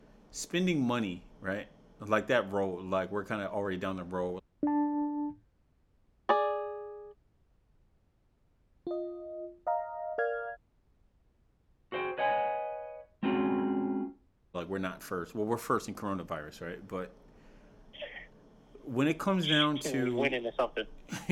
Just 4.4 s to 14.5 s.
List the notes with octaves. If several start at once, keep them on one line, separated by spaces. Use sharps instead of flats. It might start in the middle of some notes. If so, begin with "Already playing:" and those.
D4 A5
G#4 D5
F4 D#5
D#5 F5 A#5
A#4 D5 F5 F6 G#6
F#4 G#4 C5 D#5 G5
B4 C#5 D#5 F#5 G#5
G#3 C4 C#4 F4 F#4 G#4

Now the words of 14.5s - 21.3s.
Like we're not first. Well, we're first in coronavirus, right? But when it comes down to winning or something.